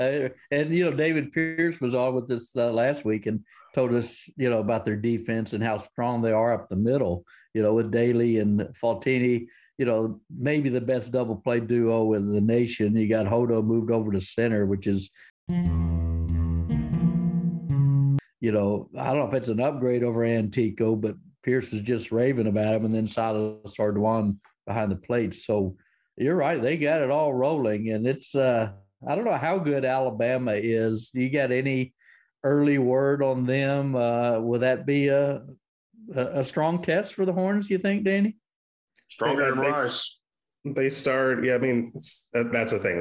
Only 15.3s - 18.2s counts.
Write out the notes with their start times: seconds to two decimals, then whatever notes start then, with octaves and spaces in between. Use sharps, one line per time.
15.49 F3
15.65 E2
16.29 E2
16.69 C2 D#3 A#3
16.93 E3 F3 A#3
17.69 C#3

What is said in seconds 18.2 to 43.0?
you know, I don't know if it's an upgrade over Antico, but Pierce is just raving about him, and then Silas Ardoin behind the plate. So you're right; they got it all rolling, and it's. uh I don't know how good Alabama is. Do you got any early word on them? Uh, will that be a, a a strong test for the Horns? You think, Danny? Stronger than They- Rice. They start, yeah. I mean, it's, that's the thing.